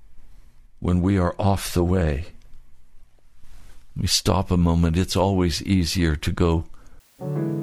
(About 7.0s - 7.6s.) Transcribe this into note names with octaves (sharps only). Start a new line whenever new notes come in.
D3 F#3
E3 G#3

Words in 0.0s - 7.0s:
when we are off the way. We stop a moment. It's always easier to go